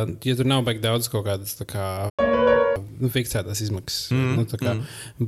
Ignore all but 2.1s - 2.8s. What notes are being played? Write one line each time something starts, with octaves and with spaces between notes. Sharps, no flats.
A#3 C#5
B4
A#4 C#5